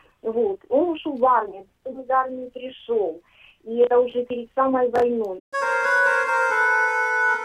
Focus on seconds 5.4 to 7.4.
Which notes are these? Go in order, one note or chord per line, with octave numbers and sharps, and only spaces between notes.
C#5
A#4 C5
B4 C#5
A#4 C5
A#4 C5
A4 B4
A#4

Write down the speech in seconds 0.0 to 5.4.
Вот. Он ушел в армию, он из армии пришел. И это уже перед самой войной.